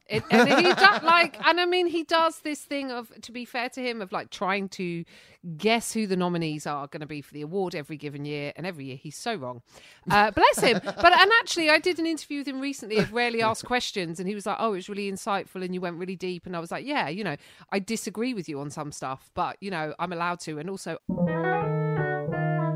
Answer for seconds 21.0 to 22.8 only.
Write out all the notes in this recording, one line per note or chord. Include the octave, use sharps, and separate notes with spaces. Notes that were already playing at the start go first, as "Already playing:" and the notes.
F#3
F3
E3 D#4
E4
F#4
G#4
D#3 A4
D3 F#4
E3
D#3 F4
E4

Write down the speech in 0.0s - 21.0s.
It, and he does like, and I mean, he does this thing of, to be fair to him, of like trying to guess who the nominees are going to be for the award every given year, and every year he's so wrong. Uh, bless him. But and actually, I did an interview with him recently of rarely asked questions, and he was like, "Oh, it was really insightful, and you went really deep." And I was like, "Yeah, you know, I disagree with you on some stuff, but you know, I'm allowed to, and also